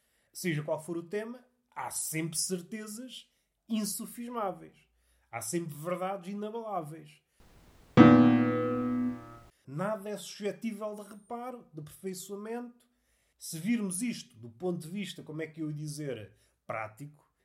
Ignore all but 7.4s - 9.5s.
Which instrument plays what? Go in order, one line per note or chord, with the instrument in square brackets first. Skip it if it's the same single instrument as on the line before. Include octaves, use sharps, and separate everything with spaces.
[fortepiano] A#2 D#3 [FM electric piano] B3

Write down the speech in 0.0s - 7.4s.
Seja qual for o tema, há sempre certezas insufismáveis. Há sempre verdades inabaláveis.